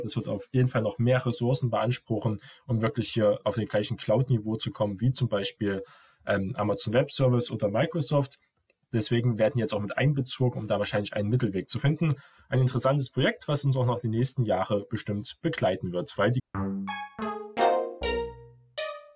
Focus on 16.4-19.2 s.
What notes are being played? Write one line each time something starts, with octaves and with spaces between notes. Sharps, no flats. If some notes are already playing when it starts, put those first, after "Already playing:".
G2
G#5 C#6
A3 G#4
A#3 C4 D#4 F4 F#4 C5
B1 A#4 A#5
D5 D#5